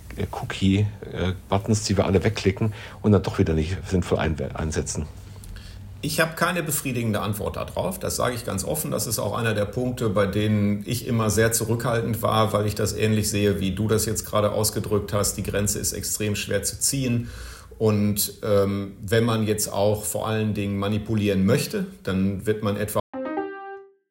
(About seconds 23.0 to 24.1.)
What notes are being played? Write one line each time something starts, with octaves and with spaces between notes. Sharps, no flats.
C4
D#4
G4